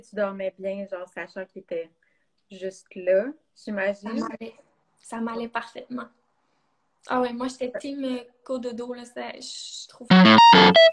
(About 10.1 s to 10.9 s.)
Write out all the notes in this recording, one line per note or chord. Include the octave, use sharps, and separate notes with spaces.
F#3
A2
A#5
F#2 A4
E5